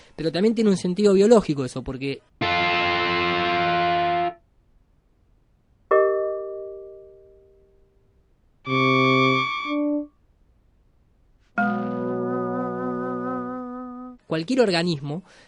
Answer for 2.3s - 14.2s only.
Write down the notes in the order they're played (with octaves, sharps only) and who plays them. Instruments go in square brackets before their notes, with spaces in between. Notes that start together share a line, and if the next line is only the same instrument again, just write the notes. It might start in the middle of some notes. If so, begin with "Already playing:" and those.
[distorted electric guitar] F4 A4
[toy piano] G4 A#4 D#5 D6
[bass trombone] C3 [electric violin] C#6 D6
[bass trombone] D4
[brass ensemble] B2 F#3 [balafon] G#3 [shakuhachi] B3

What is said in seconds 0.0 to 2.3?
pero también tiene un sentido biológico eso, porque